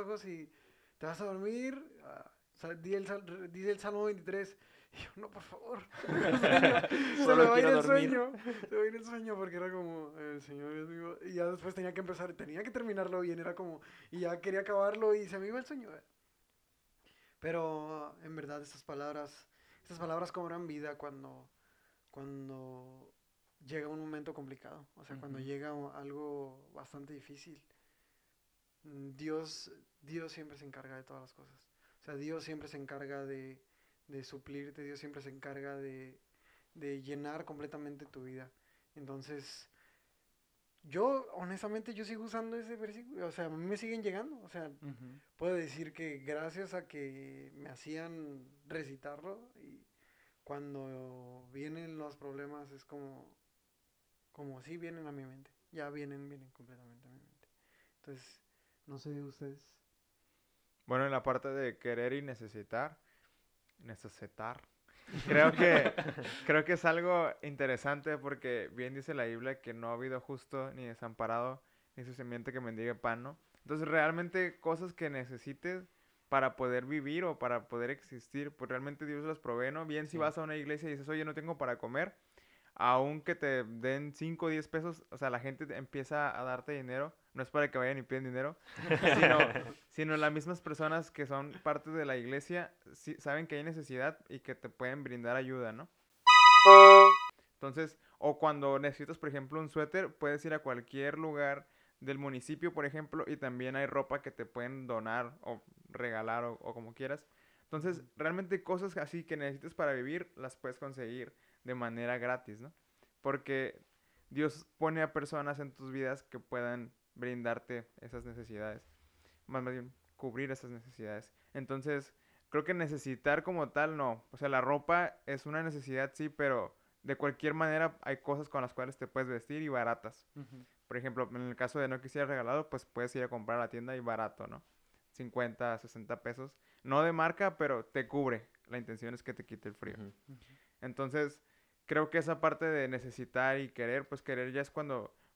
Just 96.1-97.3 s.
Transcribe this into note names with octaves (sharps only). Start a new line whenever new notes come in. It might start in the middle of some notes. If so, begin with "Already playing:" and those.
B5 D#6
G3 C#6